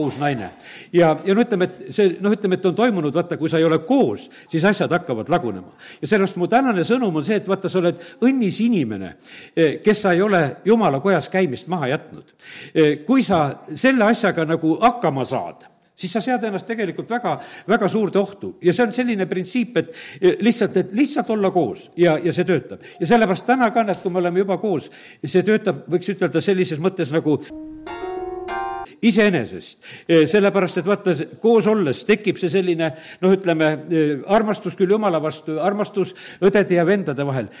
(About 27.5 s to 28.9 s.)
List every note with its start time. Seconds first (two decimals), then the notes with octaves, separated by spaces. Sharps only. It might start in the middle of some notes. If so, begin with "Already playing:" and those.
Already playing: D#4
27.86 F4 A4 C#5 F5 A#5
28.02 F#4
28.17 F4
28.48 F4 A#4 D5 G5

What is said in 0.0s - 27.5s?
uus naine. ja, ja no ütleme, et see, noh, ütleme, et on toimunud, vaata, kui sa ei ole koos, siis asjad hakkavad lagunema. ja sellepärast mu tänane sõnum on see, et vaata, sa oled õnnis inimene, eh, kes sa ei ole jumala kojas käimist maha jätnud. kui sa selle asjaga nagu hakkama saad siis sa sead ennast tegelikult väga, väga suurde ohtu ja see on selline printsiip, et eh, lihtsalt, et lihtsalt olla koos ja, ja see töötab. ja sellepärast täna ka, näed, kui me oleme juba koos, see töötab, võiks ütelda sellises mõttes nagu